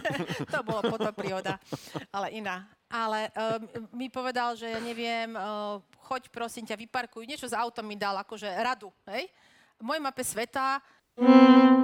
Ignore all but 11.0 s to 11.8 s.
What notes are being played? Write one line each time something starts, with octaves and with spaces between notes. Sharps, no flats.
B3 C4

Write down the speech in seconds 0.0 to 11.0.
to bolo potom príhoda, ale iná. Ale uh, mi povedal, že ja neviem, uh, choď prosím ťa, vyparkuj. Niečo s autom mi dal, akože radu, hej. V mojej mape sveta,